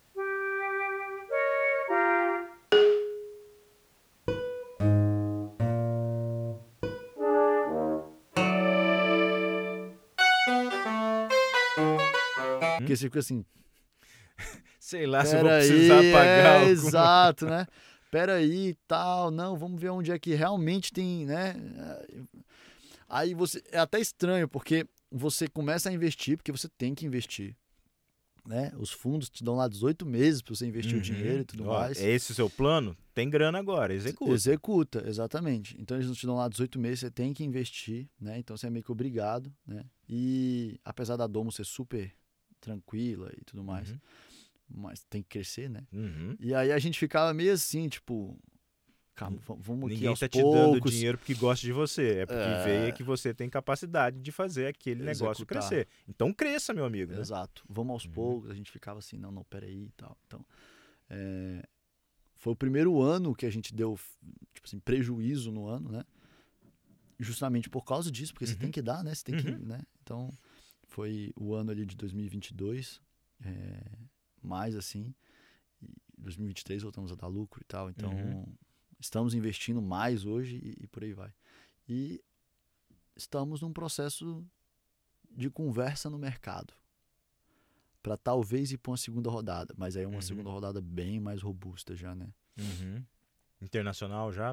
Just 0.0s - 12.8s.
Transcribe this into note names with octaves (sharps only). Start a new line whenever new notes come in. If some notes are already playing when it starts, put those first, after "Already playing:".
G4
A#4 C#5 D#5
F4 G4 A#5
G#4
B4
G#2
A#2
B4
D4 G#4
D#2
F#3 E4 A4 D5
F#5
B3
G4
A3
C5
B4
D#3
C#5
B4
C3
E3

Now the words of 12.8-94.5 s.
Porque você fica assim, Sei lá se eu vou pera aí, precisar pagar. é, o- exato, né? Pera aí, tal, não, vamos ver onde é que realmente tem, né? Aí você é até estranho porque você começa a investir porque você tem que investir, né? Os fundos te dão lá 18 meses para você investir Uhum. o dinheiro e tudo Ó, mais. É esse o seu plano? Tem grana agora, executa. Executa, exatamente. Então eles não te dão lá 18 meses, você tem que investir, né? Então você é meio que obrigado, né? E apesar da Domo ser super tranquila e tudo mais, Uhum. mas tem que crescer, né? Uhum. E aí a gente ficava meio assim, tipo, calma, vamos Ninguém aos tá te dando poucos. dinheiro porque gosta de você. É porque É. veio que você tem capacidade de fazer aquele negócio Executar. crescer. Então cresça, meu amigo. né? Exato. Vamos aos Uhum. poucos. A gente ficava assim, não, não, peraí e tal. Então, é, foi o primeiro ano que a gente deu, tipo assim, prejuízo no ano, né? Justamente por causa disso, porque você Uhum. tem que dar, né? Você tem que, Uhum. né? Então, foi o ano ali de 2022, é, mais assim. E 2023 voltamos a dar lucro e tal. Então, Uhum. Estamos investindo mais hoje e, e por aí vai. E estamos num processo de conversa no mercado para talvez ir para uma segunda rodada, mas aí é uma Uhum. segunda rodada bem mais robusta já, né? Uhum. Internacional já?